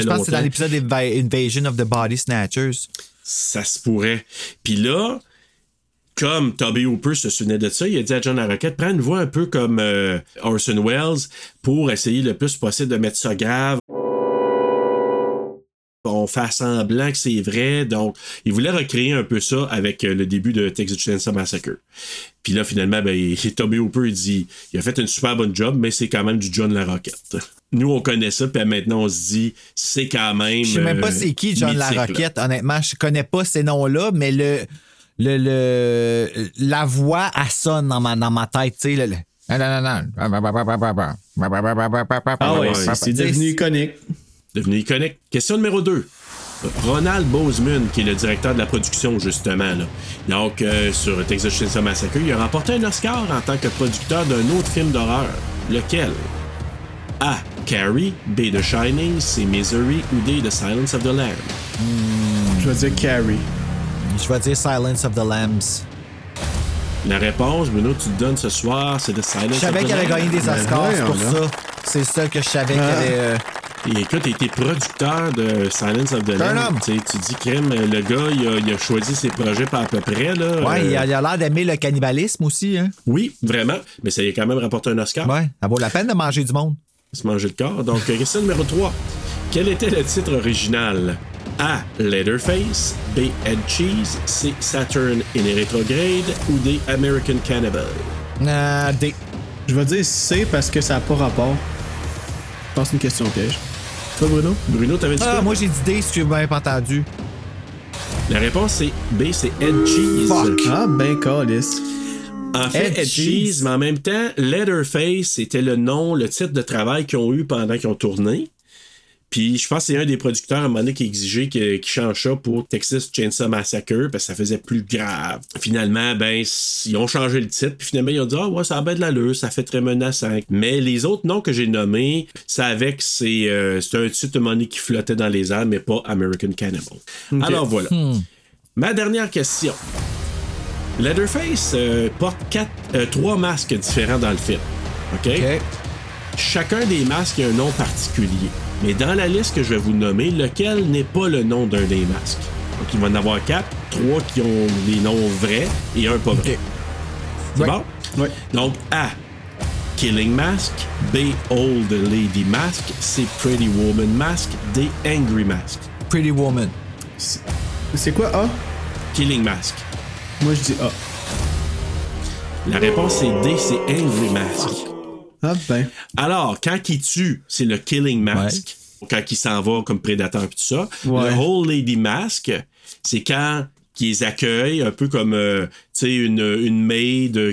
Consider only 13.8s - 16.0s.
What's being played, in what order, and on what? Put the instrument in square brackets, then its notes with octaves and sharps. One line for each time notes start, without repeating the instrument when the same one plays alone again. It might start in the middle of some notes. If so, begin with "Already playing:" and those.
[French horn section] D2 A#2 C#3 G4 B4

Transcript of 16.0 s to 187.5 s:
On fait semblant que c'est vrai. Donc, il voulait recréer un peu ça avec euh, le début de Texas Chainsaw Massacre. Puis là, finalement, ben, il- Toby Hooper, il dit, il a fait une super bonne job, mais c'est quand même du John Larroquette. Nous, on connaît ça, puis maintenant, on se dit, c'est quand même. Je sais même pas euh, c'est qui John mythique, là. Larroquette. Honnêtement, je connais pas ces noms-là, mais le, le, le- la voix, elle sonne dans ma, dans ma tête. Tu sais, non, non, non. Ah ouais, c'est- devenu iconique. devenu iconique. Question numéro 2. Ronald Bozeman, qui est le directeur de la production, justement. Là. Donc, euh, sur Texas Chainsaw Massacre, il a remporté un Oscar en tant que producteur d'un autre film d'horreur. Lequel? A. Carrie, B. The Shining, C. Misery ou D. The Silence of the Lambs? Je vais dire Carrie. Je vais dire Silence of the Lambs. La réponse, Bruno, tu te donnes ce soir, c'est de Silence Je savais of the qu'elle avait Lambs. gagné des Ben Oscars c'est pour ça. C'est ça que je savais qu'elle Ah. avait. euh, Et écoute, il était producteur de Silence of the Lambs. Tu dis, crime, le gars, il a, il a choisi ses projets par à peu près. Là. Ouais, Euh, il a a l'air d'aimer le cannibalisme aussi, hein. Oui, vraiment. Mais ça y a quand même rapporté un Oscar. Ouais, ça vaut la peine de manger du monde. se manger le corps. Donc, euh, question numéro 3. Quel était le titre original? A. Leatherface. B. Head Cheese. C. Saturn in Retrograde. Ou D. American Cannibal. Euh, D. Je vais dire C parce que ça n'a pas rapport. Je pense que c'est une question piège. Toi, Bruno? Bruno, t'avais dit Ah, quoi? moi j'ai dit D si tu m'as bien pas entendu. La réponse c'est B, c'est Head Cheese. Fuck. Ah, ben, calice. En fait, Head Head Cheese. Cheese, mais en même temps, Leatherface, c'était le nom, le titre de travail qu'ils ont eu pendant qu'ils ont tourné. Puis je pense que c'est un des producteurs à un moment donné qui exigeait que- qu'il change ça pour Texas Chainsaw Massacre parce que ça faisait plus grave. Finalement, ben, ils ont changé le titre. Puis finalement, ils ont dit Ah ouais, ça a bien de l'allure, ça fait très menaçant. Mais les autres noms que j'ai nommés, ça avait que c'est euh, un titre de monnaie qui flottait dans les airs, mais pas American Cannibal. Alors voilà. Ma dernière question. Leatherface euh, porte quatre, euh, trois masques différents dans le film. OK? OK. Chacun des masques a un nom particulier. Mais dans la liste que je vais vous nommer, lequel n'est pas le nom d'un des masques? Donc, il va en avoir quatre, trois qui ont des noms vrais et un pas vrai. C'est Ouais. bon? Oui. Donc, A. Killing Mask. B. Old Lady Mask. C. Pretty Woman Mask. D. Angry Mask. Pretty Woman. C'est quoi A? Killing Mask. Moi, je dis A. La réponse c'est D. C'est Angry Mask. Ah, ben. Alors, quand il tue, c'est le Killing Mask. Quand il s'en va comme prédateur et tout ça. Ouais. Le Whole Lady Mask, c'est quand qui les accueille, un peu comme euh, tu sais une, une maid euh,